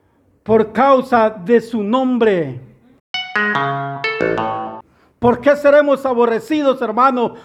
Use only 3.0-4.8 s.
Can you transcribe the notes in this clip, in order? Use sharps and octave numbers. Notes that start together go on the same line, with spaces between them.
F#5
G#3
C#3
A4
A1
A2